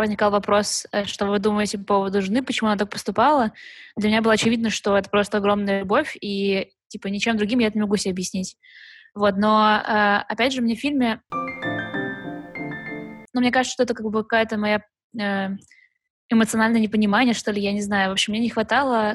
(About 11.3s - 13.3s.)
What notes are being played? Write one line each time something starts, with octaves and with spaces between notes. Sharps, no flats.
F3 C4 D6
C7
A2 F3 D4 A6
G6
C3 G3 D4 A6
F3 D4
D3 F3 A3 C4 C7
A6
F3 A3 D4 C7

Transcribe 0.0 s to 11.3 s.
возникал вопрос, э, что вы думаете по поводу жены, почему она так поступала, для меня было очевидно, что это просто огромная любовь, и типа ничем другим я это не могу себе объяснить. Вот, но э, опять же, мне в фильме,